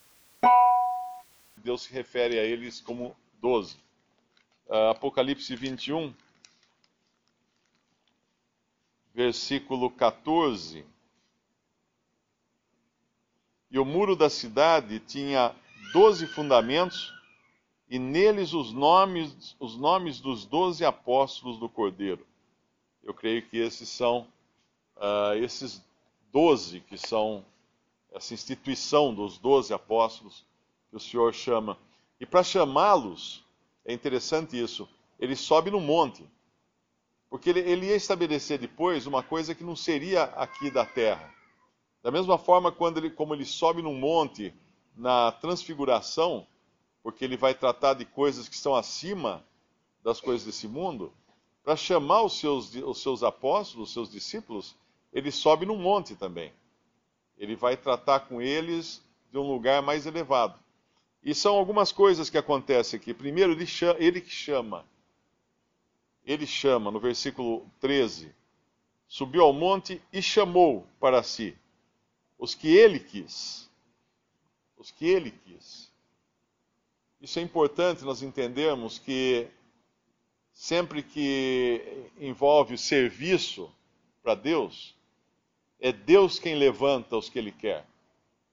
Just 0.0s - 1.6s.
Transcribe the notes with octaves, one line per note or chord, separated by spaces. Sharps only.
F#5 B5